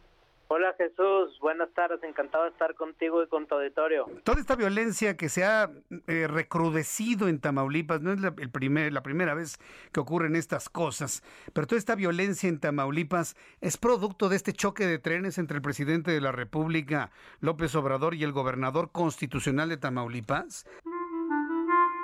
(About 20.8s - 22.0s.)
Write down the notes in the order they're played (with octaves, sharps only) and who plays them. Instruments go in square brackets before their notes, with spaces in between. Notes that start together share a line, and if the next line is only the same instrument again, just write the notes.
[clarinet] E4
F4
E4
D4
E4
F4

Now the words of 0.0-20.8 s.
Hola Jesús, buenas tardes, encantado de estar contigo y con tu auditorio. Toda esta violencia que se ha eh, recrudecido en Tamaulipas, no es la, el primer, la primera vez que ocurren estas cosas, pero toda esta violencia en Tamaulipas es producto de este choque de trenes entre el presidente de la República, López Obrador, y el gobernador constitucional de Tamaulipas.